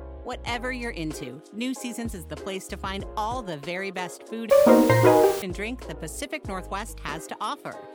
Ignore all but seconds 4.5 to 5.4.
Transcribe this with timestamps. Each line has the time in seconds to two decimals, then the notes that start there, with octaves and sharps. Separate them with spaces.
4.51 C#5 D5
4.66 A#3 B3 D#4 F#4 A#4 C5
4.90 A#2 C5 A#5 C7
5.03 D#4 F#4 A#4 B4 D#5 G#5
5.24 G4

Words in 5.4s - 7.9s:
and drink the Pacific Northwest has to offer.